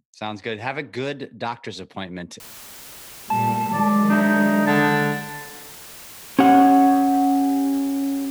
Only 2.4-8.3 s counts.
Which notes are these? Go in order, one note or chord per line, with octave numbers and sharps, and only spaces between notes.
A#2 G3 A3 A5
D#3 F#3 G#3 D5
D4 D#4 E5
D3 A5
C#4 G4 F#5